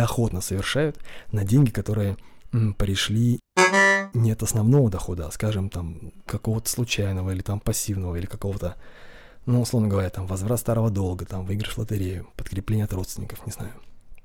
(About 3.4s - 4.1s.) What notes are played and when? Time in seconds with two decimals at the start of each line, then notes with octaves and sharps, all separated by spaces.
3.57 F#3
3.72 G3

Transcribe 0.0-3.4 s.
охотно совершают на деньги, которые пришли